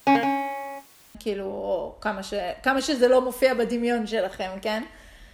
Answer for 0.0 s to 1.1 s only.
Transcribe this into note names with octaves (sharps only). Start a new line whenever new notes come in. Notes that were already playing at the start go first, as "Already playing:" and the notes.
C#4
A#3
C#4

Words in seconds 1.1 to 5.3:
כאילו, או כמה, ש, כמה שזה לא מופיע בדמיון שלכם, כן?